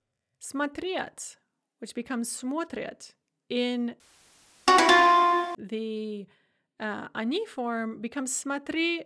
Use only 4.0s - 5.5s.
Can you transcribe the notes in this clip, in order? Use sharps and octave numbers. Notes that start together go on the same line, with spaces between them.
F#4
E4
F4